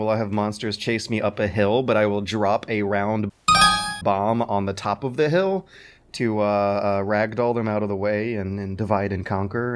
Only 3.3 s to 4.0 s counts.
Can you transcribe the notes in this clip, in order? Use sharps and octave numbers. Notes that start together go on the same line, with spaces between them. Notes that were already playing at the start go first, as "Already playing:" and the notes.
D#6
G5
G#5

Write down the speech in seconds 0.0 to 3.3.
Well, I have monsters chase me up a hill, but I will drop a round